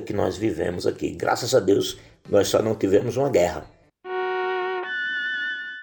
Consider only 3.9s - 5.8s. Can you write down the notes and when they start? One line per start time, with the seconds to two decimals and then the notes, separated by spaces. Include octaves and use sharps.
4.07 F#4 A#4
4.85 F#6 A6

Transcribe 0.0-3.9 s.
que nós vivemos aqui. Graças a Deus, nós só não tivemos uma guerra,